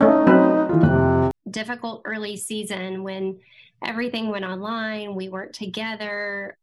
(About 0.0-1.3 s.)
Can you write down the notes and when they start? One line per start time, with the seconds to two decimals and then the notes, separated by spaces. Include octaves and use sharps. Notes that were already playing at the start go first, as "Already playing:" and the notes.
0.01 A3 C#4 D#4 D#5
0.27 F#3 C4 B4
0.69 E3 F4
0.83 F2 C3 F#6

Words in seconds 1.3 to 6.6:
difficult early season when everything went online, we weren't together.